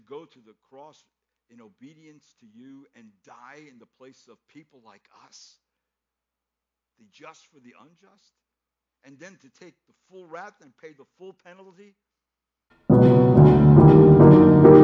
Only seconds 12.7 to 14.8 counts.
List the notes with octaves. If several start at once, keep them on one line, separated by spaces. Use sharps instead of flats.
C#2 B2 F#3 B3
D2 D3 F#3
D#2 D3 G3 A#3 D#4
F#2 D3 F#3 A#3 D#4
G3 A#3 D#4 G4 A#4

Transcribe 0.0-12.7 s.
go to the cross in obedience to you and die in the place of people like us, the just for the unjust, and then to take the full wrath and pay the full penalty,